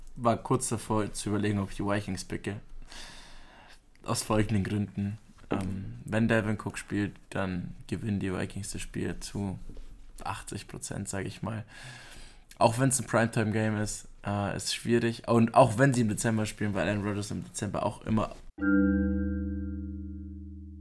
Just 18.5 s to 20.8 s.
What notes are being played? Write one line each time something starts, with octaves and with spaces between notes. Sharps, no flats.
D#2 G3 D4 B4 F6 G6